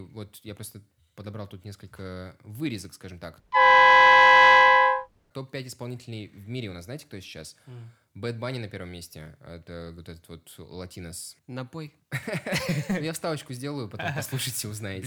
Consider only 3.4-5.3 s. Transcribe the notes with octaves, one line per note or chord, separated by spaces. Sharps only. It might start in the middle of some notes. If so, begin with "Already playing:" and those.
C5 G#5 B5